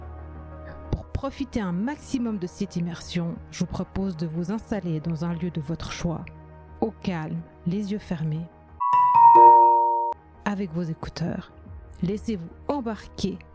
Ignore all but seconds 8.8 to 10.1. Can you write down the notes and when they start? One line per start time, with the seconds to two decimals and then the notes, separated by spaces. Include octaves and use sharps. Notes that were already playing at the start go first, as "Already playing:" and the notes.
Already playing: B5 C#6
8.93 B5
9.15 A#5
9.35 F4 A#4 D5 A#5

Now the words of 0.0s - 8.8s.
Profiter un maximum de cette immersion, je vous propose de vous installer dans un lieu de votre choix, au calme, les yeux fermés,